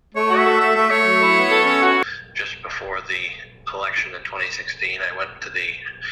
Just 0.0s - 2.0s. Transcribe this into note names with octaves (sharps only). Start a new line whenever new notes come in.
A3 C#5
F#4
E5
A4
A3 E5
A3 E5
A3 C#5
F#3
E4
B3
A4
C#4
F#4